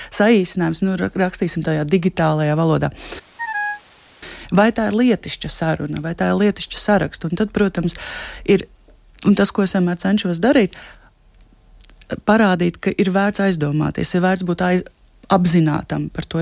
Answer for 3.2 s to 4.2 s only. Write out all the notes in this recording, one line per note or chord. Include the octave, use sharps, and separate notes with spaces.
A#5
A5
G#5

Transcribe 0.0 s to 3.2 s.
saīsinājumus, nu, rakstīsim tajā digitālajā valodā.